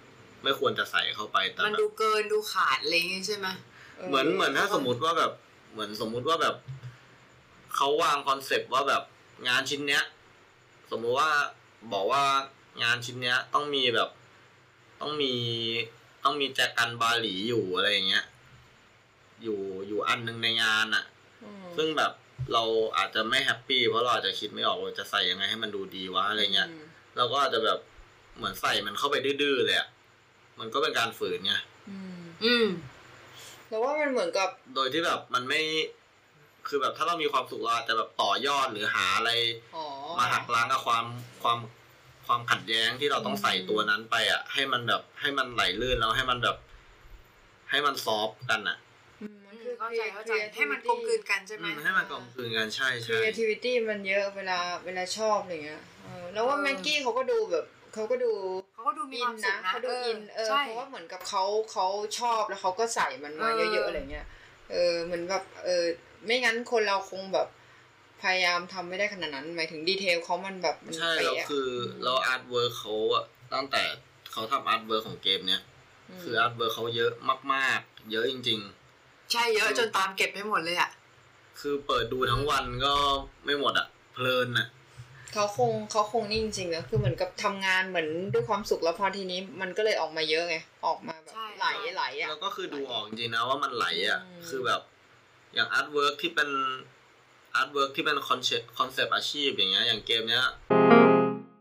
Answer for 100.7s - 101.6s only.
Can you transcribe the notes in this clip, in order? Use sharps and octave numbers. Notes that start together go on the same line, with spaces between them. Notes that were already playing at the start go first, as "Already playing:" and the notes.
Already playing: C3 F3 G#3
A#3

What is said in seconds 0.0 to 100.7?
ไม่ควรจะใส่เข้าไปแต่มันแบบดูเกินดูขาดอะไรอย่างงี้ใช่ไหมเหมือนเหมือนถ้าสมมติว่าแบบเหมือนสมมุติว่าแบบ เขาวาง concept ว่าแบบ งานชิ้นเนี้ยสมมุติว่าบอกว่างานชิ้นเนี้ย ต้องมีแบบต้องมีต้องมีแจกันบาหลีอยู่อะไรอย่างเงี้ยอยู่อยู่อันหนึงในงานอะอืมซึ่งแบบเราอาจจะไม่แฮปปี้เพราะเราอาจจะคิดไม่ออกว่าจะใส่ยังไงให้มันดูดีวะอะไรเงี้ยอืมเราก็อาจจะแบบเหมือนใส่มันเข้าไปดื้อๆเลยอะมันก็เป็นการฝืนไงอืม อืมแล้วว่ามันเหมือนกับ โดยที่แบบมันไม่คือแบบถ้าเรามีความสุขเราอาจจะแบบต่อยอดหรือหาอะไรอ๋อมาหักล้างกับความความความขัดแย้งที่เราต้องใส่ตัวนั้นไปอะ ให้มันแบบให้มันไหลลื่นแล้วให้มันแบบให้มันซอฟต์กันอะอืมมันคือเข้าใจเข้าใจให้มันกลมกลืนกันใช่ไหมอืมให้มันกลมกลืนกันใช่ครีใช่เอทิวิตี้มันเยอะเวลาเวลาชอบอะไรเงี้ยเออแล้วว่าแม็กกี้เขาก็ดูแบบเขาก็ดูเขาก็ดูมีอิความสุขนะนะเขาดูอินเออใช่เพราะว่าเหมือนกับเขาเขาชอบแล้วเขาก็ใส่มันมาเออเยอะๆอะไรเงี้ยเออเหมือนแบบเออไม่งั้นคนเราคงแบบ พยายามทำไม่ได้ขนาดนั้น หมายถึง detail เขามันแบบมันใช่แล้วเป๊ะะคคือ เรา artwork เขาอะตั้งแต่ เขาทำ artwork ของเกมเนี้ยคือ artwork เขาเยอะ มากๆ เยอะจริงใช่เยอะจนตามเก็บไม่หมดเลยอะคือเปิดดูทั้งวันก็ไม่หมดอะเพลินอะเขาคงเขาคงนี่จริงๆนะคือเหมือนกับทำงานเหมือนด้วยความสุขแล้วพอทีนี้มันก็เลยออกมาเยอะไงออกมาแบบใชไหลไหลอะแล้วก็คือดูออกจริงๆนะว่ามันไหลอะอืมคือแบบ อย่าง artwork ที่เป็น artwork ที่เป็น concept concept อาชีพอย่างเงี้ยอย่างเกมเนี้ย